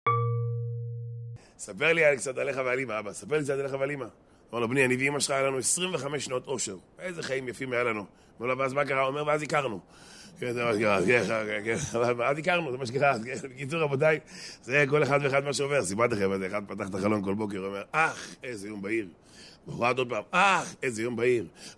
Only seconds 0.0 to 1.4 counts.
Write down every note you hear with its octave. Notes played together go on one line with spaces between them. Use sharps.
A#2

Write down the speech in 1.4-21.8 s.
ספר לי קצת עליך ועל אמא, אבא, ספר לי קצת עליך ועל אמא. אמר לו, בני, אני ואמא שלך היה לנו 25 שנות אושר. איזה חיים יפים היה לנו. אמר לו, ואז מה קרה? הוא אומר, ואז הכרנו. כן, זה מה שקרה, כן, כן, כן, אבל אל תכרנו, זה מה שקרה, כן, בקיצור רבותיי, זה כל אחד ואחד מה שעובר, סיפרתי לכם, אחד פתח את החלון כל בוקר, אומר, אך, איזה יום בהיר. מחרת עוד פעם, אך, איזה יום בהיר.